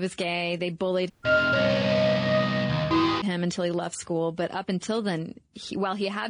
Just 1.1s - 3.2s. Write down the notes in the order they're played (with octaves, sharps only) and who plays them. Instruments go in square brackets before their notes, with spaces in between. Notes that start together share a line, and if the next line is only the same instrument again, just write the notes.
[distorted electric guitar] F2 C3 [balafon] D#5 [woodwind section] F6
[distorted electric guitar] C2 B3 [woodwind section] G2 F3 D#5 [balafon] C#5
[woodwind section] D#5
[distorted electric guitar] D#2
[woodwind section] E3 F#4 D#6 [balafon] E4 [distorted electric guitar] G4 B4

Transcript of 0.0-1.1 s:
was gay. They bullied